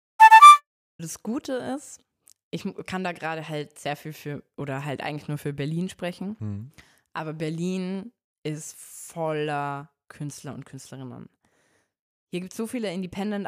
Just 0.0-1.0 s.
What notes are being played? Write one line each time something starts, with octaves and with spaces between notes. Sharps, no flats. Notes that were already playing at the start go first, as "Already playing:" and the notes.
A5
A5
D6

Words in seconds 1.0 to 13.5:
das Gute ist, ich kann da gerade halt sehr viel für, oder halt eigentlich nur für Berlin sprechen. Mhm. Aber Berlin ist voller Künstler und Künstlerinnen. Hier gibt es so viele Independent